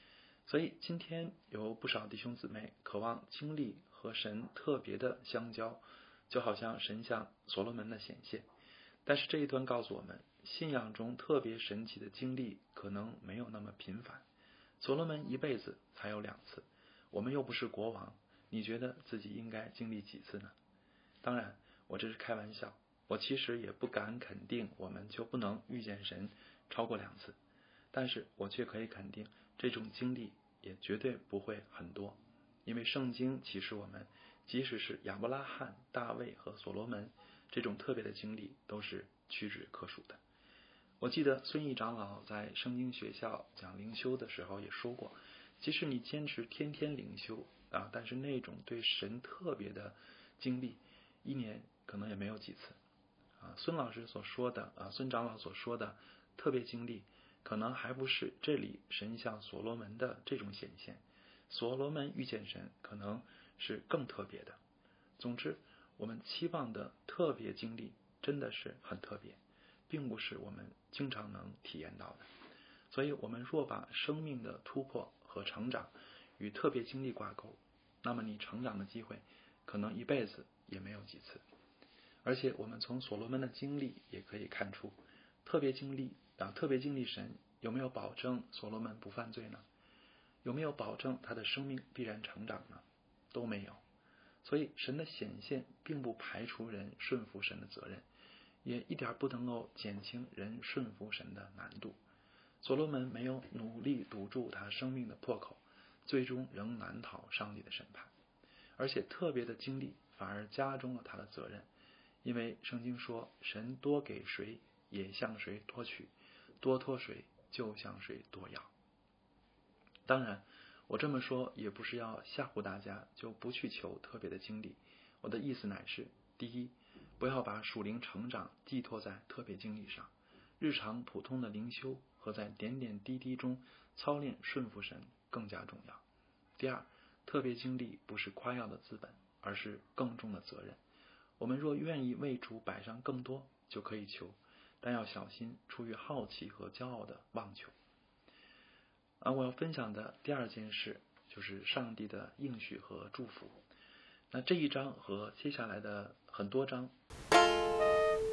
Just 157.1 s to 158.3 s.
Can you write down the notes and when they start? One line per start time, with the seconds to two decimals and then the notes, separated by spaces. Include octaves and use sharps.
157.32 G#3 F4 A4
157.80 D#5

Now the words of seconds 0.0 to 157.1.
所以今天有不少弟兄姊妹渴望经历和神特别的相交，就好像神像所罗门的显现。但是这一段告诉我们，信仰中特别神奇的经历可能没有那么频繁。所罗门一辈子才有两次，我们又不是国王，你觉得自己应该经历几次呢？当然，我这是开玩笑，我其实也不敢肯定我们就不能遇见神超过两次，但是我却可以肯定，这种经历也绝对不会很多，因为圣经启示我们，即使是亚伯拉罕、大卫和所罗门。这种特别的经历都是屈指可数的。我记得孙毅长老在圣经学校讲灵修的时候也说过，即使你坚持天天灵修啊，但是那种对神特别的经历，一年可能也没有几次啊。孙老师所说的啊，孙长老所说的特别经历，可能还不是这里神像所罗门的这种显现。所罗门遇见神，可能是更特别的。总之。我们期望的特别经历真的是很特别，并不是我们经常能体验到的。所以，我们若把生命的突破和成长与特别经历挂钩，那么你成长的机会可能一辈子也没有几次。而且，我们从所罗门的经历也可以看出，特别经历啊，特别经历神有没有保证所罗门不犯罪呢？有没有保证他的生命必然成长呢？都没有。所以，神的显现并不排除人顺服神的责任，也一点不能够减轻人顺服神的难度。所罗门没有努力堵住他生命的破口，最终仍难逃上帝的审判。而且，特别的经历反而加重了他的责任，因为圣经说：“神多给谁，也向谁多取；多托谁，就向谁多要。”当然，我这么说也不是要吓唬大家，就不去求特别的经历。我的意思乃是：第一，不要把属灵成长寄托在特别经历上，日常普通的灵修和在点点滴滴中操练顺服神更加重要。第二，特别经历不是夸耀的资本，而是更重的责任。我们若愿意为主摆上更多，就可以求，但要小心出于好奇和骄傲的妄求。啊，我要分享的第二件事就是上帝的应许和祝福。那这一章和接下来的很多章